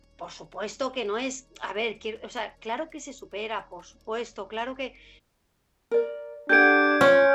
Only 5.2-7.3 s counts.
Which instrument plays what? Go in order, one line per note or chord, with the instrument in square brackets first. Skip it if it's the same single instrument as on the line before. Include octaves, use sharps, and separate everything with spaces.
[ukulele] A#4 D5
[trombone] D4 [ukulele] G4 A4 F#5 [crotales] G6 G#6 D7
[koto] C#4 [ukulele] F4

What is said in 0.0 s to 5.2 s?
por supuesto que no es, a ver, o sea, claro que se supera, por supuesto, claro que